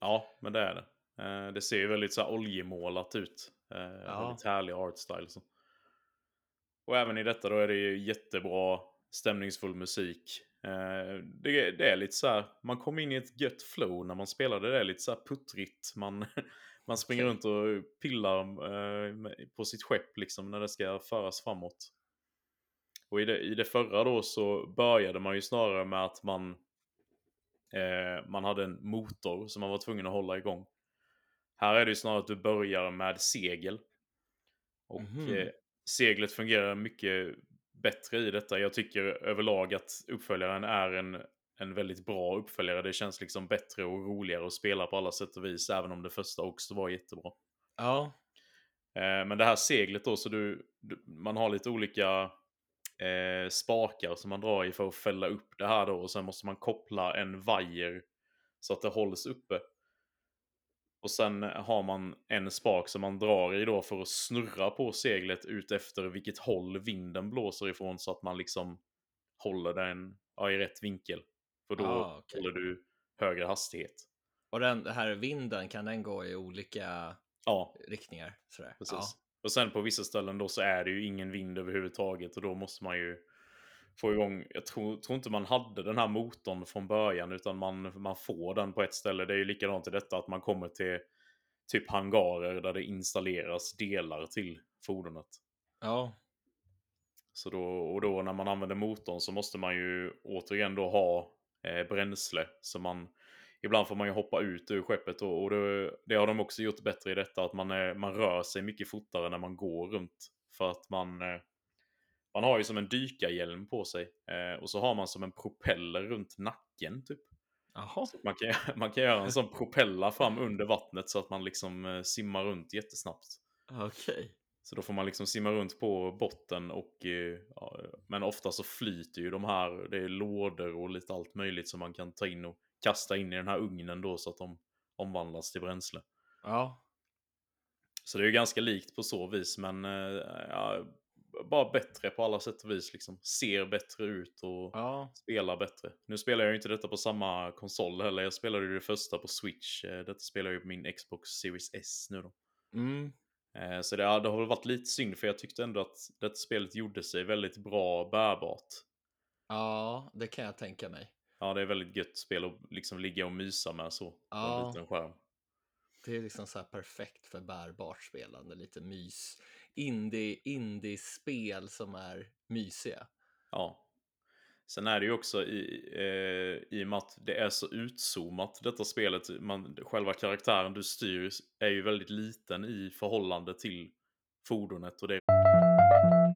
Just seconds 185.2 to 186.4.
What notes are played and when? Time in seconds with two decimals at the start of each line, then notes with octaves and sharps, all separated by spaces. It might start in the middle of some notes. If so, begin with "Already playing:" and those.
185.29 G2 E5
185.45 E5
185.54 F3
185.62 E5
185.79 G2 F5
185.91 D5
185.95 E5
186.04 F3
186.12 E5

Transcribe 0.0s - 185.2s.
Ja, men det är det. Eh, det ser ju väldigt så här oljemålat ut. Eh, Väldigt härlig art style. Och även i detta då är det ju jättebra stämningsfull musik. Eh, det, det är lite så här, man kommer in i ett gött flow när man spelar det. Det är lite så här puttrigt. Man, man springer Okej. runt och pillar eh, på sitt skepp liksom när det ska föras framåt. Och i det, i det förra då så började man ju snarare med att man eh, man hade en motor som man var tvungen att hålla igång. Här är det ju snarare att du börjar med segel. Och Mhm. eh, seglet fungerar mycket bättre i detta. Jag tycker överlag att uppföljaren är en, en väldigt bra uppföljare. Det känns liksom bättre och roligare att spela på alla sätt och vis, även om det första också var jättebra. Ja, Eh, men det här seglet då, så du, du man har lite olika eh, spakar som man drar i för att fälla upp det här då. Och sen måste man koppla en vajer så att det hålls uppe. Och sen har man en spak som man drar i då för att snurra på seglet ut efter vilket håll vinden blåser ifrån så att man liksom håller den ja, i rätt vinkel. För då Ah, okej. håller du högre hastighet. och den den här vinden, kan den gå i olika Ja, riktningar? Sådär. Precis. Ja. Och sen på vissa ställen då så är det ju ingen vind överhuvudtaget och då måste man ju få igång, jag tror, tror inte man hade den här motorn från början utan man, man får den på ett ställe. Det är ju likadant i detta att man kommer till typ hangarer där det installeras delar till fordonet. ja. Så då, och då när man använder motorn så måste man ju återigen då ha eh, bränsle. Så man, ibland får man ju hoppa ut ur skeppet och, och det, det har de också gjort bättre i detta. Att man, är, man rör sig mycket fortare när man går runt. För att man, eh, man har ju som en dykarhjälm på sig. Eh, och så har man som en propeller runt nacken typ. Man, kan, man kan göra en sån propella fram under vattnet så att man liksom eh, simmar runt jättesnabbt. Okej. Så då får man liksom simma runt på botten och... eh, Ja, men ofta så flyter ju de här, det är lådor och lite allt möjligt som man kan ta in och kasta in i den här ugnen då så att de omvandlas till bränsle. Ja. Så det är ju ganska likt på så vis men ja, bara bättre på alla sätt och vis liksom. Ser bättre ut och Ja. spelar bättre. Nu spelar jag ju inte detta på samma konsol heller. Jag spelade ju det första på Switch. Eh, Detta spelar jag ju på min Xbox Series S nu då. Mm. Eh, Så det, det har väl varit lite synd för jag tyckte ändå att det spelet gjorde sig väldigt bra bärbart. Ja, det kan jag tänka mig. Ja, det är väldigt gött spel att liksom ligga och mysa med så. På Ja. en liten skärm. Det är liksom så här perfekt för bärbart spelande, lite mys. Indie, indie-spel som är mysiga. Ja. Sen är det ju också i, eh, i och med att det är så utzoomat detta spelet. Man, själva karaktären du styr är ju väldigt liten i förhållande till fordonet och det